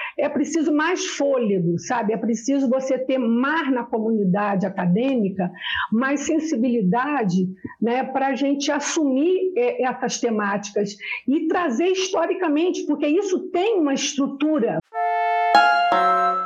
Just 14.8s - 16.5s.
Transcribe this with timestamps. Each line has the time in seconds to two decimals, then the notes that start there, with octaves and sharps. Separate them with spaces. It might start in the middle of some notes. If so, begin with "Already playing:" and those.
14.95 A4 F5
15.55 G#5 F6
15.92 F#3 C5 E6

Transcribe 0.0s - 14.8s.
é preciso mais fôlego, sabe? É preciso você ter mais na comunidade acadêmica, mais sensibilidade né, para a gente assumir é, essas temáticas e trazer historicamente, porque isso tem uma estrutura